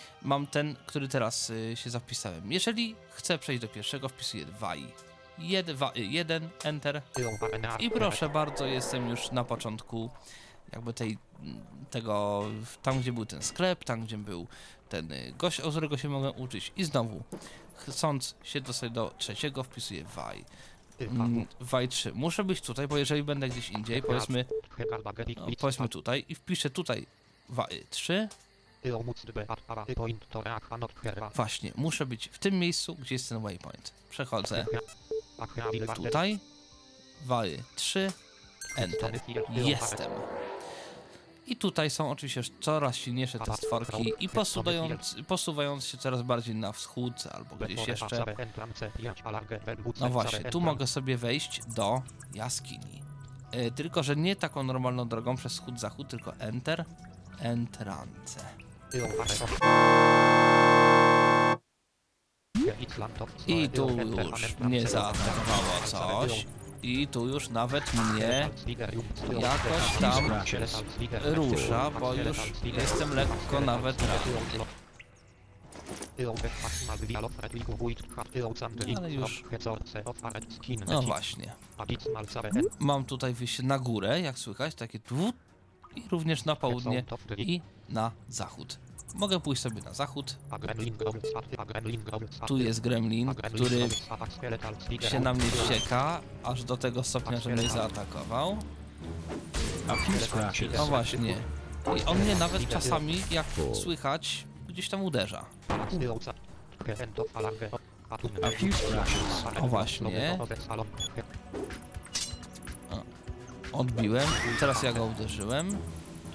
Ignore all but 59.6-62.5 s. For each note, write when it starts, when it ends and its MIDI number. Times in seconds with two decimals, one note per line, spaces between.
59.62 61.53 46
59.62 61.53 51
59.62 61.53 72
59.62 61.53 81
59.62 61.53 85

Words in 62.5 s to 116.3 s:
I tu już mnie zaatakowało coś. I tu już nawet mnie jakoś tam rusza, bo już jestem lekko nawet ranny. Ale już- No właśnie. Mam tutaj wyjście na górę, jak słychać, takie tu i również na południe i na zachód. Mogę pójść sobie na zachód. Tu jest gremlin, który się na mnie wścieka, aż do tego stopnia, że mnie zaatakował. A few scratches. No właśnie. I on mnie nawet czasami, jak słychać, gdzieś tam uderza. A few scratches. O właśnie. Odbiłem, teraz ja go uderzyłem.